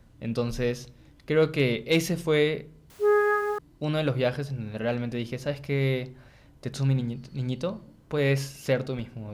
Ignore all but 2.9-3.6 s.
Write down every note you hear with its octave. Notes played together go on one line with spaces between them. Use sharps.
G#4